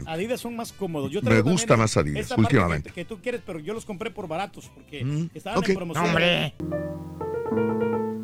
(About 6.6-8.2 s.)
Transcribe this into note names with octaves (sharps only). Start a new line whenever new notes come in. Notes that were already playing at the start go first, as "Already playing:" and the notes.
Already playing: F2 D#3
D5
A4
A#4
A4
A2
A#4
A4
A#4
A4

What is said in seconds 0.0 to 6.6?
Sí, Adidas son más cómodos. Yo Me gusta más Adidas, últimamente. Que, que tú quieres, pero yo los compré por baratos porque Mm, estaban ok. en promoción. Hombre.